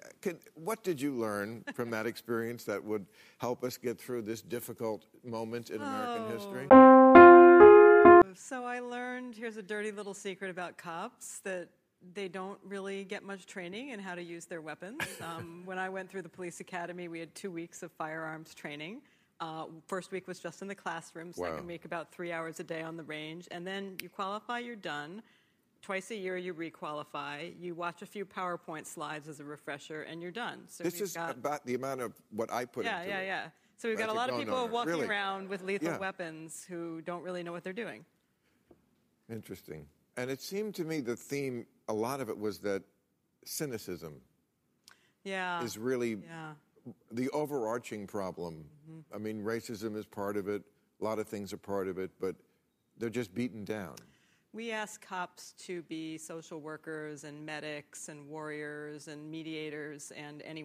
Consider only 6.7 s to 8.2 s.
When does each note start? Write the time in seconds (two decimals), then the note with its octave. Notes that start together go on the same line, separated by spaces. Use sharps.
6.71 C4
7.15 F4
7.60 G#4
8.05 F4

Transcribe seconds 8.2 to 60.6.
Oh, So I learned here's a dirty little secret about cops that they don't really get much training in how to use their weapons. Um, when I went through the police academy, we had two weeks of firearms training. Uh, first week was just in the classroom. Second Wow. week, about three hours a day on the range. And then you qualify, you're done. Twice a year, you requalify. You watch a few PowerPoint slides as a refresher, and you're done. So This is got, about the amount of what I put yeah, into yeah, it. yeah. So we've got a lot of people walking Really? around with lethal Yeah. weapons who don't really know what they're doing. Interesting. And it seemed to me the theme, a lot of it was that cynicism Yeah. is really Yeah. the overarching problem. Mm-hmm. I mean, racism is part of it, a lot of things are part of it, but they're just beaten down. We ask cops to be social workers and medics and warriors and mediators, and any